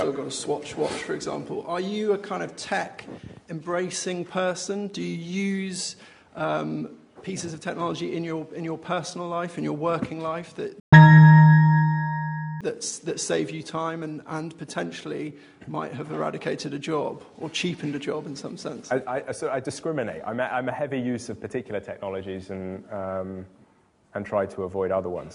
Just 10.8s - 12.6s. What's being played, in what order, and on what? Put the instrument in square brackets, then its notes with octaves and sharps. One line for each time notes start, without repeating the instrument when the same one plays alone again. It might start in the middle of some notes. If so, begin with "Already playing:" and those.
[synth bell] D#3 A#5 G#6 A#6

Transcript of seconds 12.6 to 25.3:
that's, that save you time and, and potentially might have eradicated a job or cheapened a job in some sense? I, I, so I discriminate. I'm a, I'm a heavy use of particular technologies and, um, and try to avoid other ones.